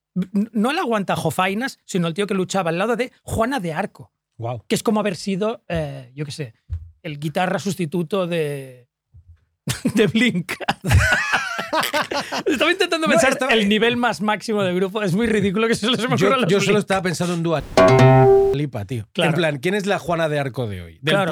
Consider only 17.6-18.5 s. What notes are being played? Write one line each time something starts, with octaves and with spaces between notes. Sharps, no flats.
F#2
C3
C3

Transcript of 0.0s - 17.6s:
No el aguantajofainas, sino el tío que luchaba al lado de Juana de Arco, Wow. que es como haber sido, eh, yo qué sé, el guitarra sustituto de, de Blink. Estaba intentando No, pensar estaba- el nivel más máximo del grupo. Es muy ridículo que se les ocurra Yo, los yo solo estaba pensando en Dua